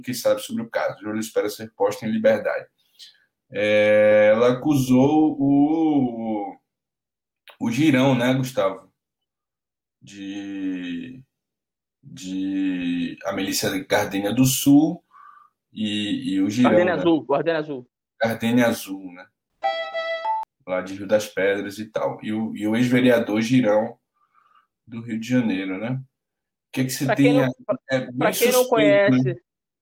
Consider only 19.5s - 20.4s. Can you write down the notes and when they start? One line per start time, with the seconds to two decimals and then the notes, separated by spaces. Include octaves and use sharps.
19.63 E5 G5
19.94 E5
20.25 A5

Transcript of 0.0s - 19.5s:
o que sabe sobre o caso. Júlia espera ser posta em liberdade. É, ela acusou o, o Girão, né, Gustavo? de, de a milícia Gardênia do Sul e, e o Girão. Gardênia né? Azul, Gardênia Azul. Gardênia Azul, né?